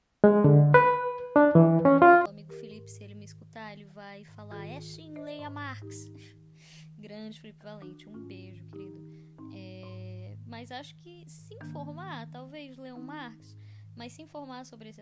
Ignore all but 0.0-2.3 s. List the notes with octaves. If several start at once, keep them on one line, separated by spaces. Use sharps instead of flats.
G#3
D3
B4
D4
E3
C#4
F4